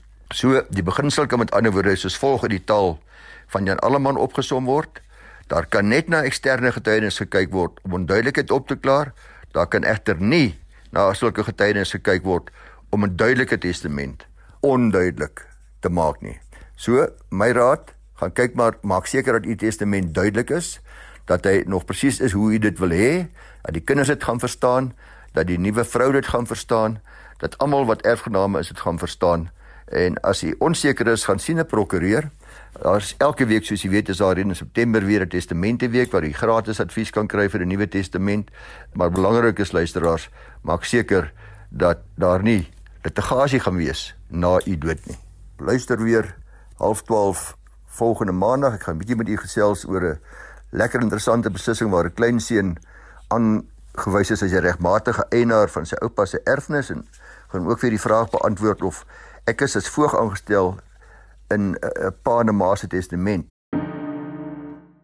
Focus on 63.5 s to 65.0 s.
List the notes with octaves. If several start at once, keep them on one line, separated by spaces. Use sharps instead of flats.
C2 D3 F3 D4 D#4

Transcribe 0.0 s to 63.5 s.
So die beginsel kan met ander woorde soos volg in die taal van Jan Alleman opgesom word. Daar kan net na eksterne getuienis gekyk word om onduidelikheid op te klaar. Daar kan egter nie na sulke getuienis gekyk word om 'n duidelike testament onduidelik te maak nie. So, my raad, gaan kyk maar maak seker dat u testament duidelik is, dat hy nog presies is hoe u dit wil hê, dat die kinders dit gaan verstaan, dat die nuwe vrou dit gaan verstaan, dat almal wat erfgename is dit gaan verstaan. En as jy onseker is, gaan sien 'n prokureur. Daar's elke week soos jy weet is daar in September weer 'n testamenteweek waar jy gratis advies kan kry vir 'n nuwe testament. Maar belangrik is luisteraars, maak seker dat daar nie litigasie gaan wees na u dood nie. Luister weer 12:30 volgende maandag. Ek gaan bietjie met u gesels oor 'n lekker interessante beslissing waar 'n klein seun aangewys is as 'n regmatige eienaar van sy oupa se erfenis en gaan ook weer die vraag beantwoord of ek is as voog aangestel in 'n pa en ma se testament.